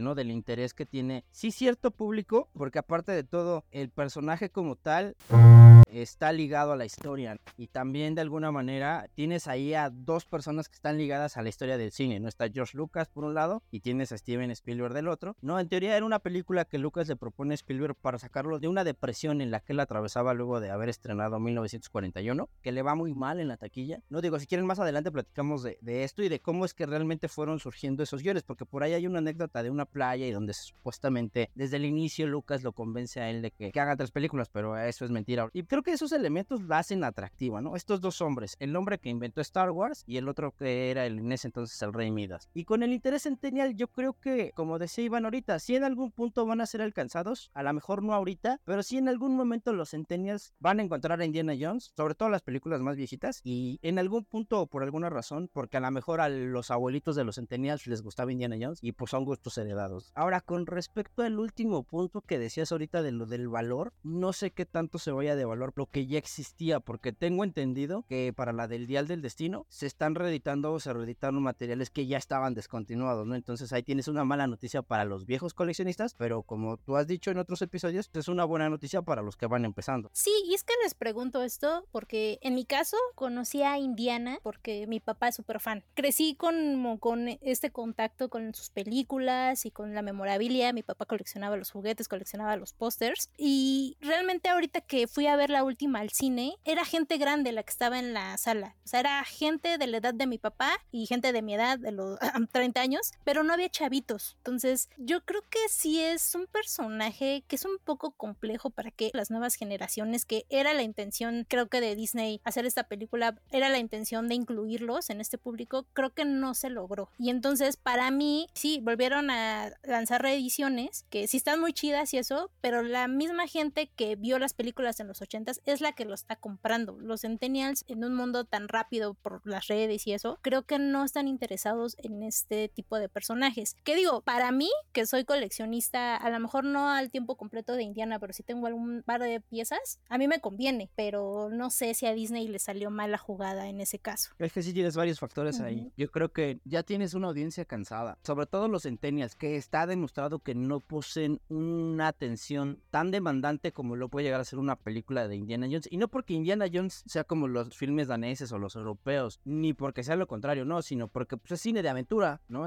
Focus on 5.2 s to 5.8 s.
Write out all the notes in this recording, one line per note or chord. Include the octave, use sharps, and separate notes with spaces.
A#2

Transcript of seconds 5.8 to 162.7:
está ligado a la historia y también de alguna manera tienes ahí a dos personas que están ligadas a la historia del cine, ¿no? Está George Lucas por un lado y tienes a Steven Spielberg del otro, ¿no? En teoría era una película que Lucas le propone a Spielberg para sacarlo de una depresión en la que él atravesaba luego de haber haber estrenado 1941, que le va muy mal en la taquilla. No digo, si quieren más adelante platicamos de, de esto y de cómo es que realmente fueron surgiendo esos guiones, porque por ahí hay una anécdota de una playa y donde supuestamente desde el inicio Lucas lo convence a él de que, que haga tres películas, pero eso es mentira. Y creo que esos elementos la hacen atractiva, ¿no? Estos dos hombres, el hombre que inventó Star Wars y el otro que era el, en ese entonces el Rey Midas. Y con el interés centenial, yo creo que, como decía Iván ahorita, si en algún punto van a ser alcanzados, a lo mejor no ahorita, pero si en algún momento los centennials van a encontrar a Indiana Jones, sobre todo las películas más viejitas, y en algún punto o por alguna razón, porque a lo mejor a los abuelitos de los centennials les gustaba Indiana Jones y pues son gustos heredados. Ahora, con respecto al último punto que decías ahorita de lo del valor, no sé qué tanto se vaya de valor lo que ya existía, porque tengo entendido que para la del Dial del Destino se están reeditando o se reeditaron materiales que ya estaban descontinuados, ¿no? Entonces ahí tienes una mala noticia para los viejos coleccionistas, pero como tú has dicho en otros episodios, es una buena noticia para los que van empezando. Sí, y es que les pregunto esto porque en mi caso conocí a Indiana porque mi papá es súper fan. Crecí con, con este contacto con sus películas y con la memorabilia. Mi papá coleccionaba los juguetes, coleccionaba los pósters. Y realmente ahorita que fui a ver la última al cine, era gente grande la que estaba en la sala. O sea, era gente de la edad de mi papá y gente de mi edad, de los 30 años, pero no había chavitos. Entonces, yo creo que sí es un personaje que es un poco complejo para que las nuevas generaciones, que era la intención, creo que de Disney hacer esta película, era la intención de incluirlos en este público, creo que no se logró. Y entonces, para mí, sí, volvieron a lanzar reediciones que sí están muy chidas y eso, pero la misma gente que vio las películas en los 80s es la que lo está comprando. Los centennials en un mundo tan rápido por las redes y eso, creo que no están interesados en este tipo de personajes. Que digo, para mí, que soy coleccionista, a lo mejor no al tiempo completo de Indiana, pero si tengo algún par de piezas, a mí me conviene, pero no sé si a Disney le salió mal la jugada en ese caso. Es que sí tienes varios factores ahí. Yo creo que ya tienes una audiencia cansada, sobre todo los centennials, que está demostrado que no poseen una atención tan demandante como lo puede llegar a ser una película de Indiana Jones. Y no porque Indiana Jones sea como los filmes daneses o los europeos, ni porque sea lo contrario, no, sino porque pues, es cine de aventura, ¿no?